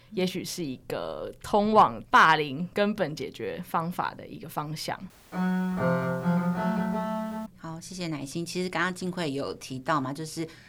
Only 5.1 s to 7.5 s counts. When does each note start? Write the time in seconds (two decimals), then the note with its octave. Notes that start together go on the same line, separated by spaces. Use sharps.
5.32 F#3
5.76 C3 F3
6.19 F3 F#3
6.53 F#3 A3
6.92 A3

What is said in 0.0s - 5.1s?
也许是一个通往霸凌根本解决方法的一个方向。